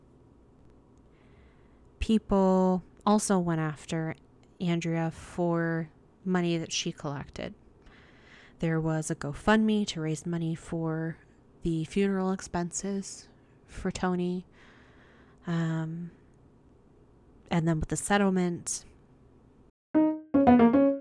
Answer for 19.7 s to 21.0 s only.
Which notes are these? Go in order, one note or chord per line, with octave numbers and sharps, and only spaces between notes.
D#4
C#4
B3
A#3
C#4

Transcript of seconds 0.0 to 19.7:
People also went after Andrea for money that she collected. There was a GoFundMe to raise money for the funeral expenses for Tony. Um, and then with the settlement,